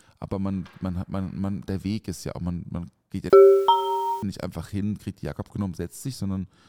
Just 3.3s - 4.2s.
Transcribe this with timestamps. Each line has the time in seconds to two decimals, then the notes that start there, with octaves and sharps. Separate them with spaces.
3.33 G4
3.68 A#5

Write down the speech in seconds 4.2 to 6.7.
nicht einfach hin, kriegt die Jacke abgenommen, setzt sich, sondern